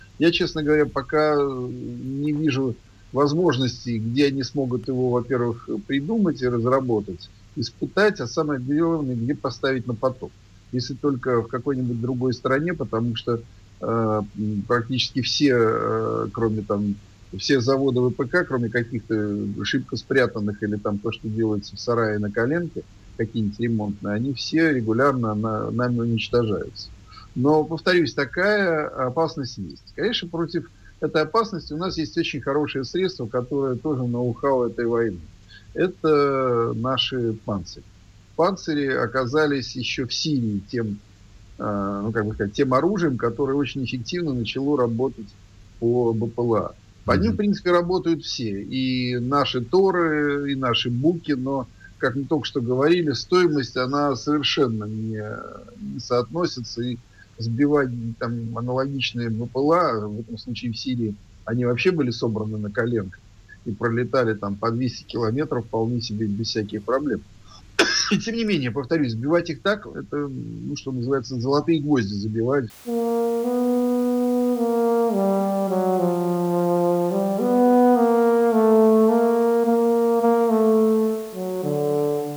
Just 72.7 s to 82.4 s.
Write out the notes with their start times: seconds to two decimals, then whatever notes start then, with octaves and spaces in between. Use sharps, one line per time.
72.88 A#3
73.44 B3
74.57 A#3
75.13 G3
75.69 F#3
75.99 F3
77.12 G3
77.40 B3
77.96 A#3
78.53 A3
79.09 A#3
79.65 A#3
80.22 A#3
80.51 A3
81.35 F#3
81.64 D3